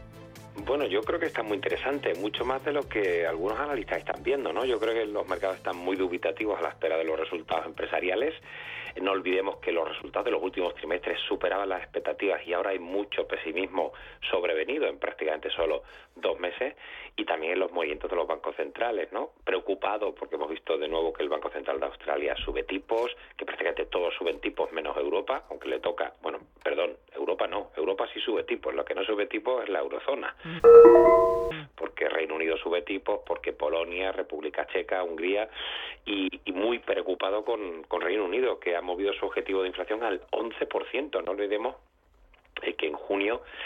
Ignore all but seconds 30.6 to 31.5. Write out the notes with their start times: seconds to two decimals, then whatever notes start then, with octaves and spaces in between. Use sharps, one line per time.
30.64 A#4
30.74 A#4
30.85 F4
30.95 E5
31.05 F#4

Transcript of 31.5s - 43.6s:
porque Reino Unido sube tipos, porque Polonia, República Checa, Hungría, y, muy preocupado con, con Reino Unido, que ha movido su objetivo de inflación al 11%, no olvidemos que en junio